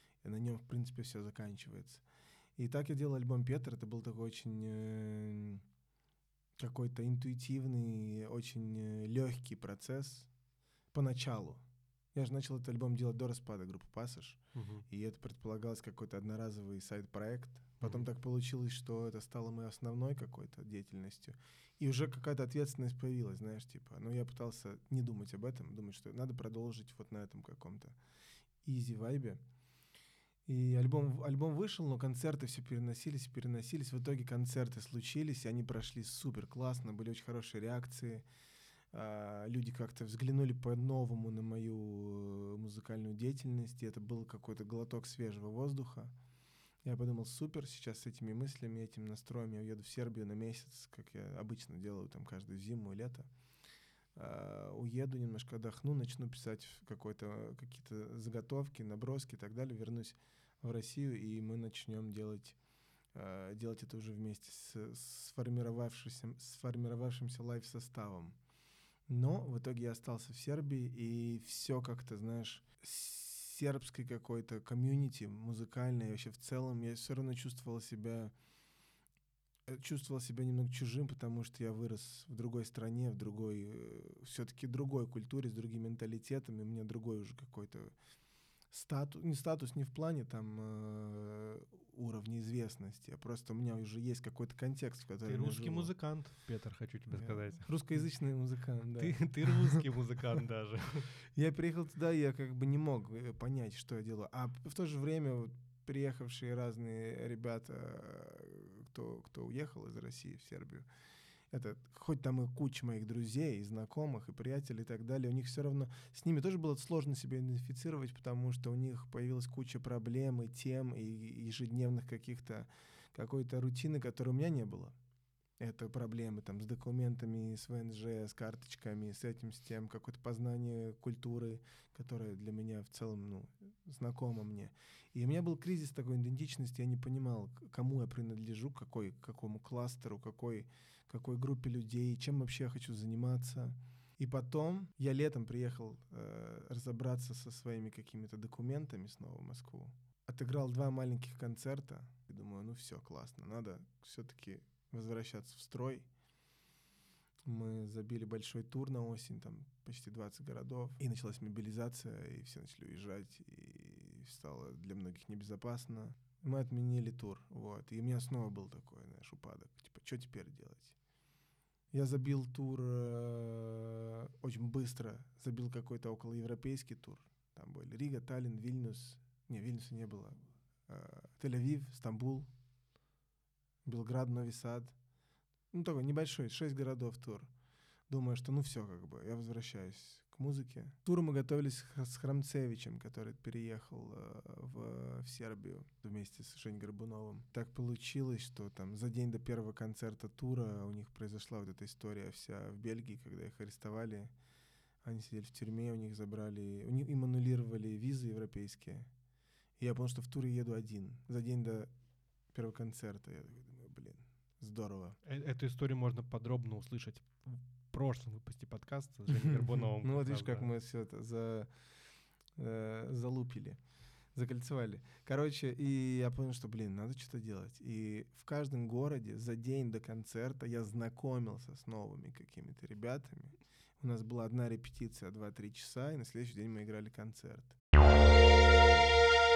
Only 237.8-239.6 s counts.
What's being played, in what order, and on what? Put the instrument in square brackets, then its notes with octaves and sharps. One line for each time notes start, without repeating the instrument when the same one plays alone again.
[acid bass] D2 [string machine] A#4 F5